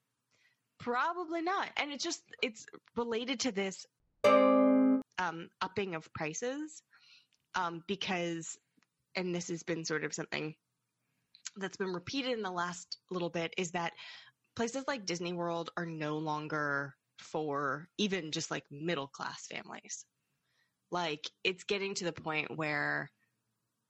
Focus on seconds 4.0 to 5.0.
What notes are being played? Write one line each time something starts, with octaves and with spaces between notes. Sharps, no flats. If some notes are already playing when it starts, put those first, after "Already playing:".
G#3 C4 D5